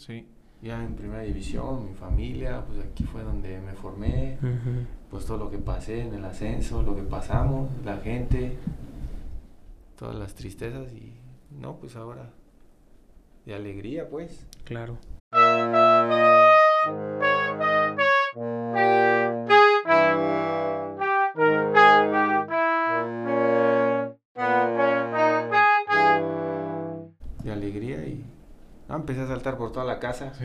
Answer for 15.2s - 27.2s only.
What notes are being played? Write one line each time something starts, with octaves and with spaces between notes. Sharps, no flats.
A#2 E5
E5
D#5
G#2 D#3
C#5
D#5
C#5
A#2
G4
G#4
G2 E3 E4
G4
G#2 D#3 A#4
G#4
G4
E4
A#2
C#4
A#2 B3
C#4
D#4
G#4
G2 E3 G#4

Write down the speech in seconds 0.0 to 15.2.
Sí. Ya en primera división, mi familia, pues aquí fue donde me formé. Pues todo lo que pasé en el ascenso, lo que pasamos, la gente, todas las tristezas y no, pues ahora de alegría, pues, Claro.